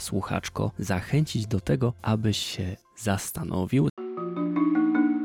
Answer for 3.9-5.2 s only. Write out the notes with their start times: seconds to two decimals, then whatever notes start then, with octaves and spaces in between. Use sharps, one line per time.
3.98 A#3 F#4
4.17 F3 F4
4.36 F3 D4
4.56 D4 D#4
4.75 A#3 D#4
4.95 A#3 D4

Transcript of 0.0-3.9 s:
słuchaczko, zachęcić do tego, abyś się zastanowił,